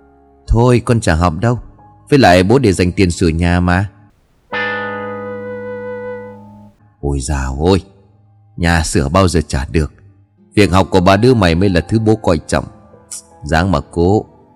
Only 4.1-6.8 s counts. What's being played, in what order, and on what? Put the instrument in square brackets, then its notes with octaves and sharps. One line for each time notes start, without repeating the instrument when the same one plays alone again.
[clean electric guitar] G#2 D4 G#4 [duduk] B4